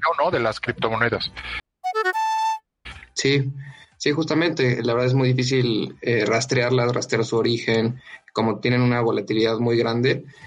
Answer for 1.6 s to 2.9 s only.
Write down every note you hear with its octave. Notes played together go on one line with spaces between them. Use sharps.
F#5
A4
F#4
A5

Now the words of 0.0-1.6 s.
¿no? De las criptomonedas.